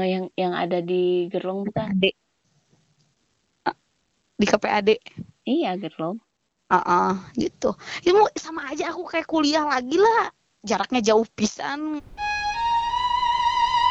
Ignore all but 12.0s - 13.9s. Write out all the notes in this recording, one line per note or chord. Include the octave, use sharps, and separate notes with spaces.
G#5
A#5
B5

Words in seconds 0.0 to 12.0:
yang yang ada di Gerlong bukan Adik. Di KPAD. iya Gerlong Heeh, gitu. Ya mau sama aja aku kayak kuliah lagi lah. Jaraknya jauh pisan